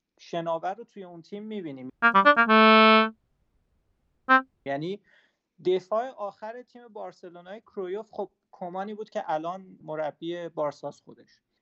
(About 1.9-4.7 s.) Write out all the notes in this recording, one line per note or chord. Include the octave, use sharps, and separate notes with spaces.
A#3
G3
D4
A#3
A3
C4